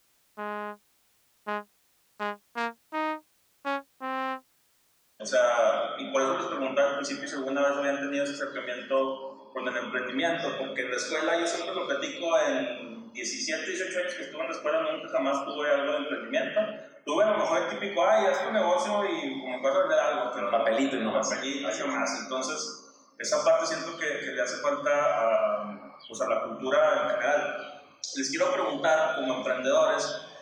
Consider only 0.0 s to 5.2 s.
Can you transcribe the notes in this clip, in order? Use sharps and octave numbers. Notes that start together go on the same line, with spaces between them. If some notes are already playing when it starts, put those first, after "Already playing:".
G#3
G#3
G#3
A#3
D#4
C#4
C4